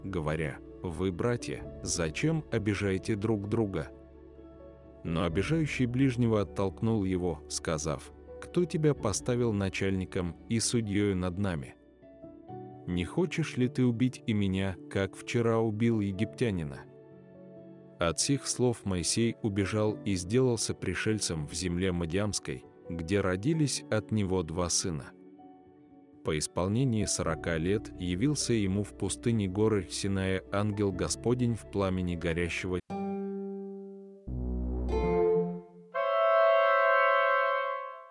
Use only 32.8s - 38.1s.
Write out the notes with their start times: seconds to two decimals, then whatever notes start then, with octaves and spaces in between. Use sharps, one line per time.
32.90 G3
34.27 B1
34.89 F4 A4
35.03 F3
35.95 C5 C#5 E5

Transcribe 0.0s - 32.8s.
говоря– вы, братья, зачем обижаете друг друга?» Но обижающий ближнего оттолкнул его, сказав, «Кто тебя поставил начальником и судьей над нами? Не хочешь ли ты убить и меня, как вчера убил египтянина?» От сих слов Моисей убежал и сделался пришельцем в земле Мадиамской, где родились от него два сына– по исполнении сорока лет явился ему в пустыне горы Синая ангел Господень в пламени горящего